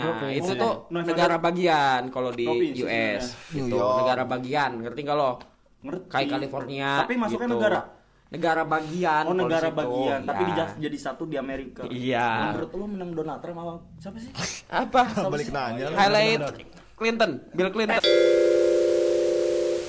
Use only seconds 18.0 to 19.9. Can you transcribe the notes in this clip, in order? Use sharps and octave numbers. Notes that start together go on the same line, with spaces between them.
F4 G4 G#4 B4 C5 D5